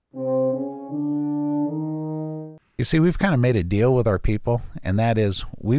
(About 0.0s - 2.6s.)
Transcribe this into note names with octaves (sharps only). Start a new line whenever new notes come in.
C3 C4
C#3 C#4
D3 D4
D#3 D#4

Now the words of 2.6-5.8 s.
You see, we've kind of made a deal with our people, and that is we